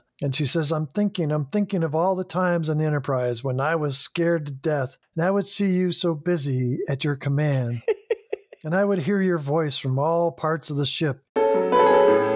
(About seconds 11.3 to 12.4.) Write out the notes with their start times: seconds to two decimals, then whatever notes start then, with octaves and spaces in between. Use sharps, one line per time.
11.36 C#4 A4
11.54 F#3
11.72 C#4 B4
11.79 A4
11.86 G#4
11.90 C#4 A4
12.08 A2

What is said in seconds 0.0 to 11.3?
And she says, I'm thinking, I'm thinking of all the times on the Enterprise when I was scared to death, and I would see you so busy at your command. and I would hear your voice from all parts of the ship.